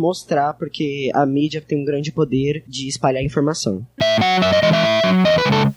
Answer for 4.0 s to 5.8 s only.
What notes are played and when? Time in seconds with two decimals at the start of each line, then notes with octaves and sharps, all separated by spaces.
4.01 A2 E5
4.21 F#3 F#5
4.42 F#2 E5
4.52 D#5
4.63 E3 G#3 D#5
4.73 E5
4.83 A2
5.04 F#3
5.24 E2 D#5
5.38 B4
5.45 C#3 G#3
5.52 A4